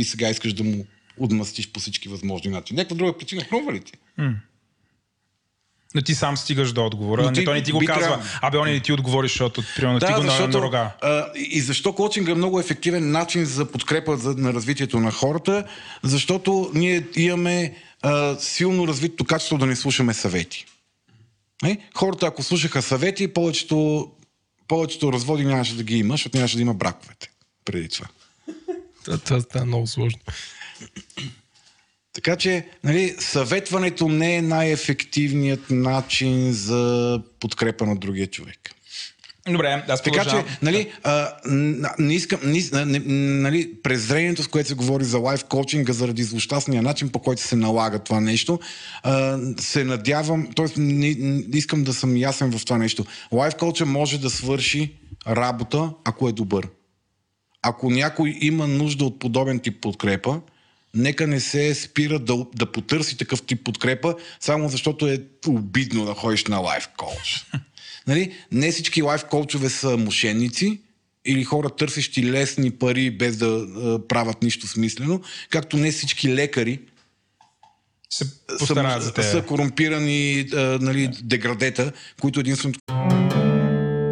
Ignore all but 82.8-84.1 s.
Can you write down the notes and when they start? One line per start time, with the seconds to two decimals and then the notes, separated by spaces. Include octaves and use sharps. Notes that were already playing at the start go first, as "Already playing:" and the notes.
82.88 C3
82.99 F#3
83.10 C#3
83.30 D2 D3 G#3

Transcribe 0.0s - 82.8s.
сега искаш да му отмъстиш по всички възможни начини. Някаква друга причина хрумва ли ти? Но ти сам стигаш до отговора. Но Не, ти той не ти го казва. Абе, он не ти отговори, защото примерно ти го на, на рога. А, и защо коучинг е много ефективен начин за подкрепа за, на развитието на хората? Защото ние имаме а, силно развитото качество да не слушаме съвети. Е? Хората, ако слушаха съвети, повечето, повечето разводи нямаше да ги има, защото нямаше да има браковете преди това. Това, това става много сложно. Така че, нали, съветването не е най-ефективният начин за подкрепа на другия човек. Добре, аз Така че, нали, а, не искам, не, не, нали, презрението, с което се говори за лайф коучинга заради злощастния начин, по който се налага това нещо, а, се надявам, т.е. не, не искам да съм ясен в това нещо. Лайф коуча може да свърши работа, ако е добър. Ако някой има нужда от подобен тип подкрепа, нека не се спира да, да потърси такъв тип подкрепа, само защото е обидно да ходиш на лайф коуч. нали? Не всички лайф коучове са мошенници или хора търсещи лесни пари без да а, правят нищо смислено, както не всички лекари Се са, за са корумпирани а, нали, деградета, които единственото,